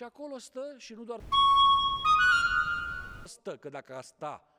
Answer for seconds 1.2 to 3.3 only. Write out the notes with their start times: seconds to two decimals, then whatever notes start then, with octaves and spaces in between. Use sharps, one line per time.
1.32 C#6
2.05 D#6
2.19 F#6
2.32 F6